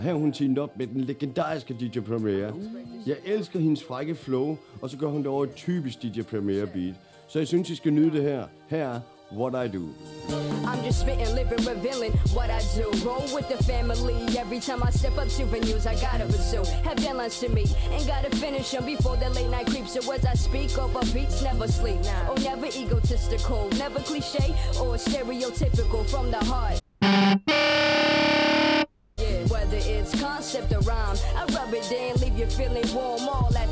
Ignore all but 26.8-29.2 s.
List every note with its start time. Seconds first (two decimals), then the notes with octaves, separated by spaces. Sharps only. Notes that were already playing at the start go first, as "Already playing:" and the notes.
27.02 G3 G#3
27.48 D#4 D5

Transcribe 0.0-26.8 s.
Her er hun teamet op med den legendariske DJ Premier. Jeg elsker hendes frække flow, og så gør hun det over et typisk DJ Premier beat. Så jeg synes, I skal nyde det her. Her er What I Do. I'm just spitting, living, revealing what I do. Roll with the family. Every time I step up to venues, I gotta pursue. Have deadlines to meet, and gotta finish them before the late night creeps. So words I speak over beats, never sleep. Now. Oh, never egotistical, never cliche or stereotypical from the heart.